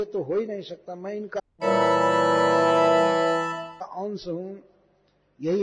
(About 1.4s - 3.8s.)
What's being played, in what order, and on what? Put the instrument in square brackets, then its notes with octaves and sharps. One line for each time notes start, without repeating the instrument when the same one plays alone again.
[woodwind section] A#2 G3 [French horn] E3 [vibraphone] C#5 [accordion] E5 A5 B5